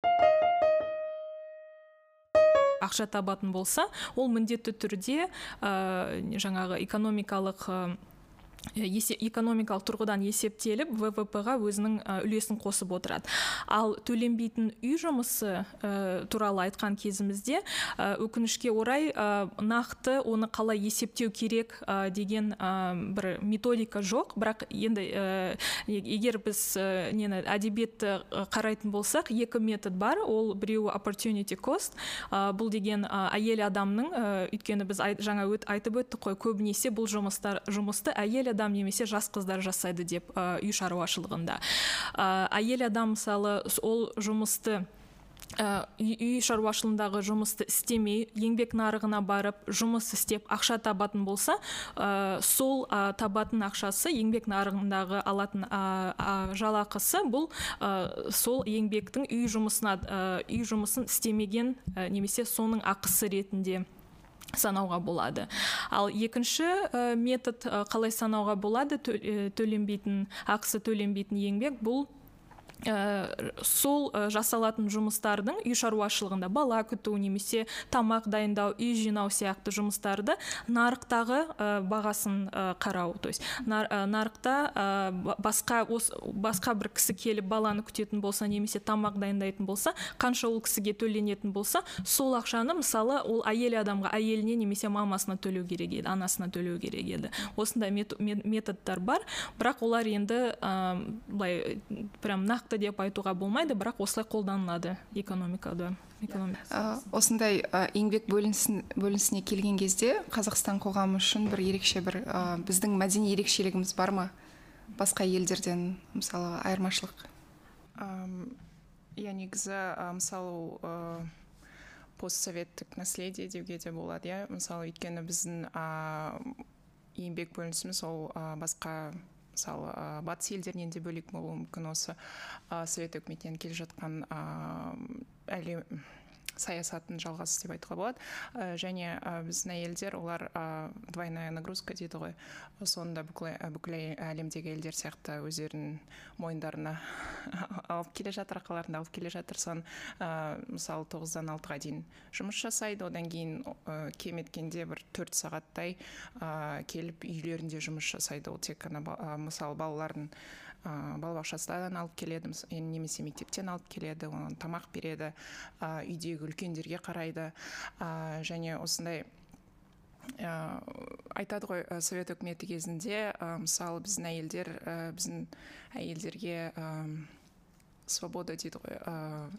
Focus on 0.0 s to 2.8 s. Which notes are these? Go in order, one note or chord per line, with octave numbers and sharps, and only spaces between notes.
F5
F5
D#5
F5
D#5
D#5
D#5
C#5